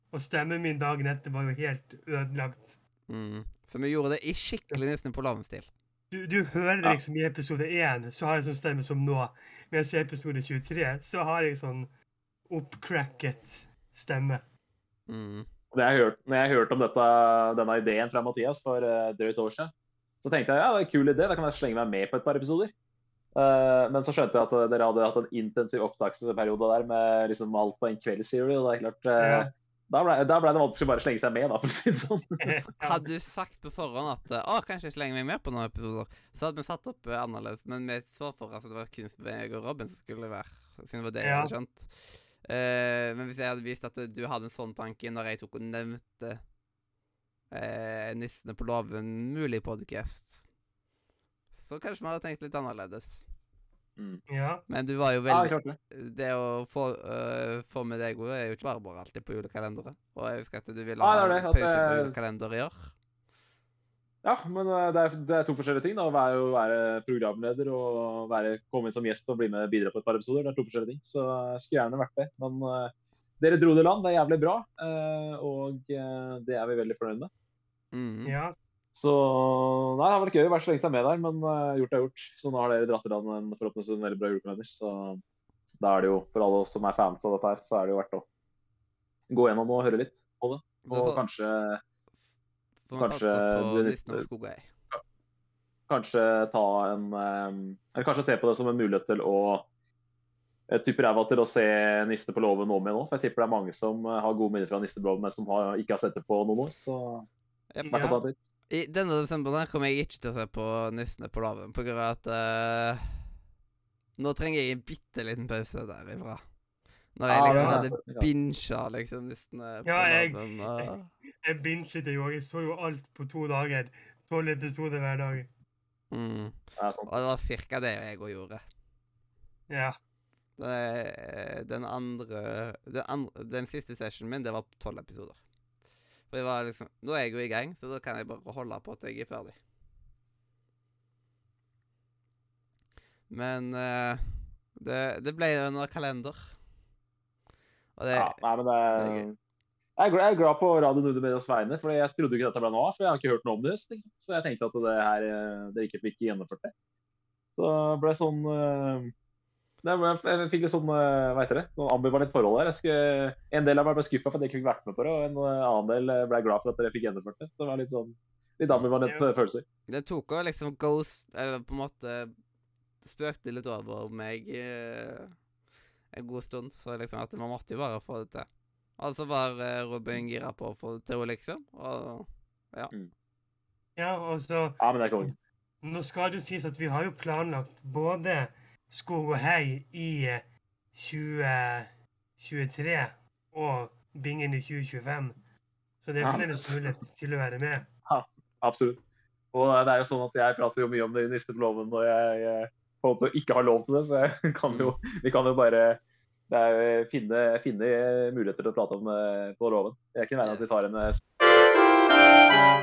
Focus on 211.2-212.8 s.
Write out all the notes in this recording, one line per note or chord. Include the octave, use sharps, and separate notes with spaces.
F4 G4 A4 B4 C5 D5
E4 F4 G4 A#4 C5
C4 D4 E4 F5 G5
C#3 G3 G#5 B5